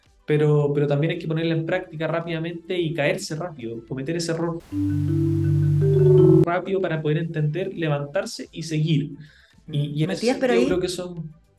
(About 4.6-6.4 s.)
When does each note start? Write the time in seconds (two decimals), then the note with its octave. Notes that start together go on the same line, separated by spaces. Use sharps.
4.71 G2 D4
4.90 D3
5.08 D3 E4
5.27 G2
5.44 D3
5.63 D3
5.81 D3 G4
5.94 F#4
5.99 D3
6.06 F#4
6.18 E3 E4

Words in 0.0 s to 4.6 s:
pero, pero también hay que ponerla en práctica rápidamente y caerse rápido, cometer ese error